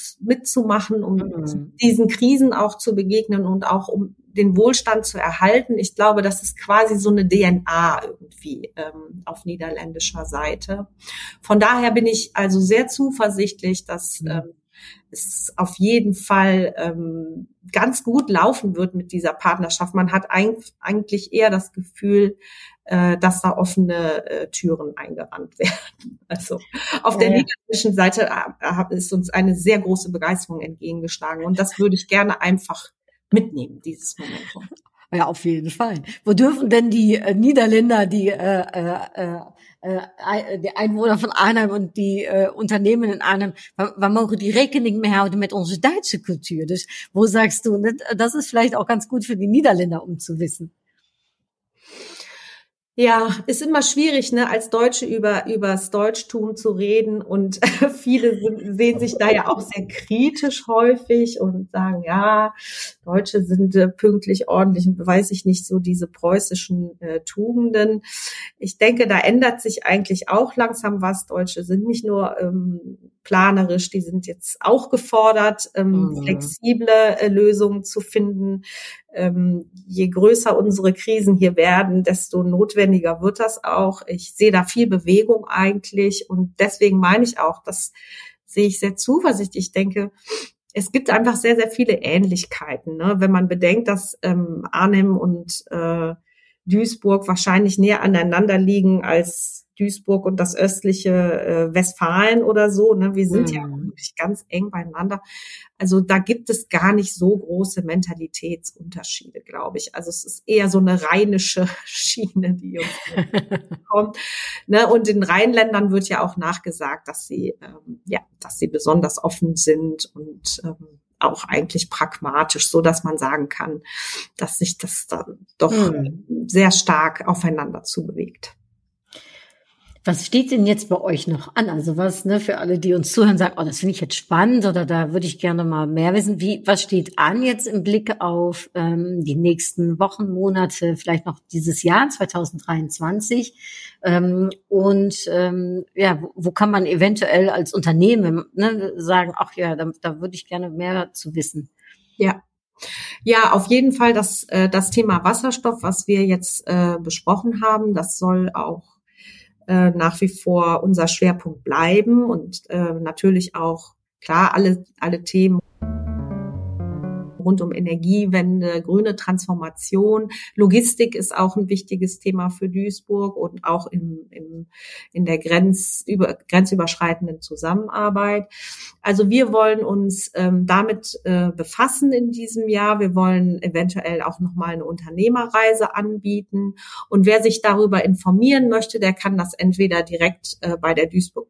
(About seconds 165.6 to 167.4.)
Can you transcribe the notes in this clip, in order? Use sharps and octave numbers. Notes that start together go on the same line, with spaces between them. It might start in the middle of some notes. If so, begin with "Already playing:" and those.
D#2 A3
A3
C#3
G3
F#2
F3
D3
F#3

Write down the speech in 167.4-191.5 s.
rund um Energiewende, grüne Transformation, Logistik ist auch ein wichtiges Thema für Duisburg und auch im, im, in der Grenz, über, grenzüberschreitenden Zusammenarbeit. Also wir wollen uns ähm, damit äh, befassen in diesem Jahr. Wir wollen eventuell auch nochmal eine Unternehmerreise anbieten. Und wer sich darüber informieren möchte, der kann das entweder direkt äh, bei der Duisburg